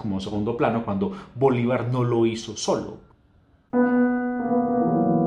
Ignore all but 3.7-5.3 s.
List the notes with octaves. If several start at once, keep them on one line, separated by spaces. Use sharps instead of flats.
B3
A#3
B3
A#3
E3
F#3
E3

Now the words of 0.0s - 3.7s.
como un segundo plano cuando Bolívar no lo hizo solo.